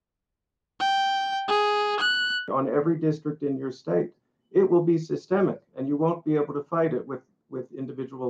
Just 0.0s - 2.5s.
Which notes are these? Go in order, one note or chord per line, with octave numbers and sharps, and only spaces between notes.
G5
G#4
F#6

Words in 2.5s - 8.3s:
on every district in your state. It will be systemic, and you won't be able to fight it with, with individual